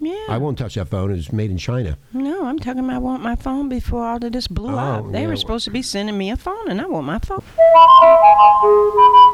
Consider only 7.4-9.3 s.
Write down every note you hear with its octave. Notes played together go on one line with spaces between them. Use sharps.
E5
B5
C6
E5
G#5
C6
G#4
B5
B5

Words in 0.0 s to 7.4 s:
Yeah. I won't touch that phone. It's made in China. No, I'm talking about I want my phone before all of this blew Oh, up. They yeah. were supposed to be sending me a phone, and I want my phone.